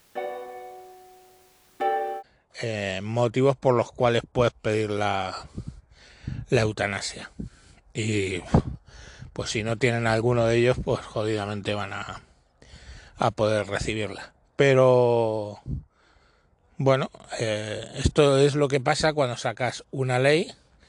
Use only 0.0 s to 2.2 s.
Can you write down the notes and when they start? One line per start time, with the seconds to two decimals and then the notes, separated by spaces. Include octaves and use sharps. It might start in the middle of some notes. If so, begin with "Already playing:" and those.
0.15 F#4 B4 D5 F#5
1.80 F#4 A4 D5 G5